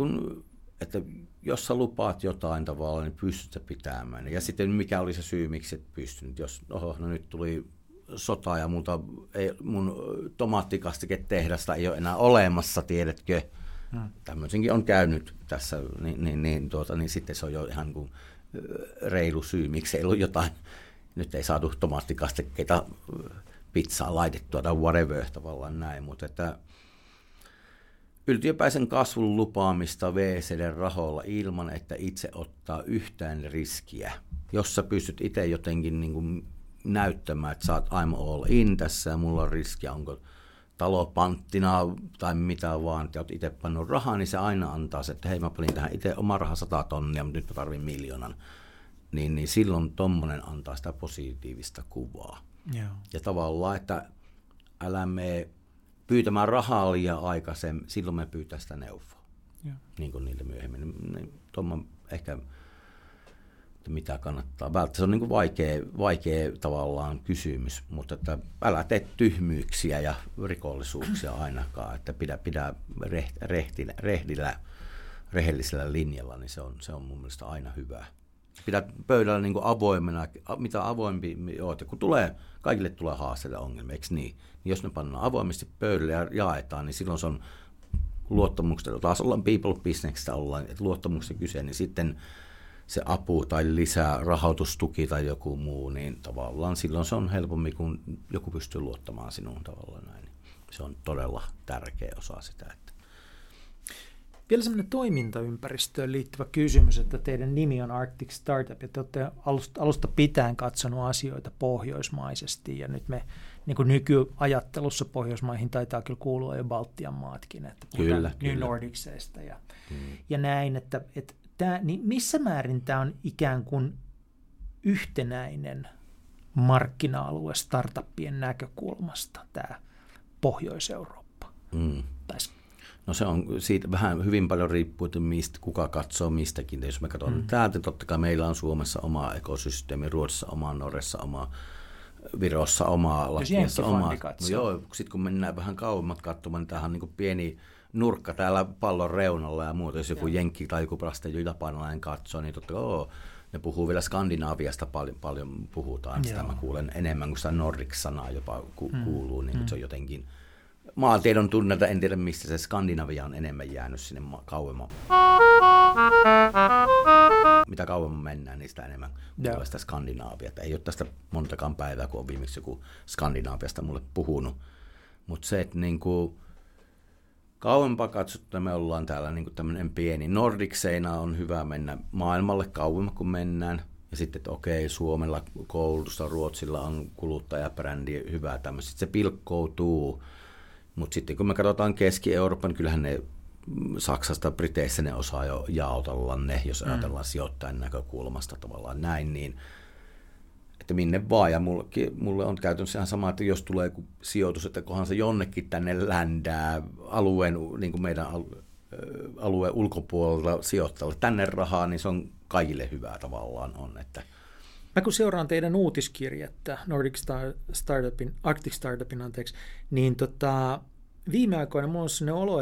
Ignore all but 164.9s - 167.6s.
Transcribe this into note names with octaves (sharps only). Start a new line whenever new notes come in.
F#4
A#4
F#4
A#3
A#4
A3
G3
B3
C5
D#4
A4
D#4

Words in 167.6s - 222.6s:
Mitä kauemman mennään, niin sitä enemmän kuulee sitä Skandinaavia. Että ei ole tästä montakaan päivää, kun on viimeksi joku Skandinaaviasta mulle puhunut. Mutta se, että niin kuin, kauempaa katsottuna me ollaan täällä niin kuin tämmöinen pieni. Nordikseina on hyvä mennä maailmalle kauemmin kuin mennään. Ja sitten, että okei, Suomella koulutusta, Ruotsilla on kuluttajabrändi hyvä tämmöistä. Sitten se pilkkoutuu. Mutta sitten kun me katsotaan Keski-Euroopan, niin kyllähän ne Saksasta, Briteissä ne osaa jo jaotella ne, jos mm. ajatellaan sijoittajan näkökulmasta tavallaan näin, niin että minne vaan. Ja mulle, mulle on käytännössä ihan sama, että jos tulee sijoitus, että kohan se jonnekin tänne ländää alueen, niin kuin meidän alueen ulkopuolelta sijoittajalle tänne rahaa, niin se on kaikille hyvää tavallaan on. Että Mä kun seuraan teidän uutiskirjettä Nordic Star, Startupin, Arctic Startupin anteeksi, niin tota, viime aikoina mulla on sellainen olo,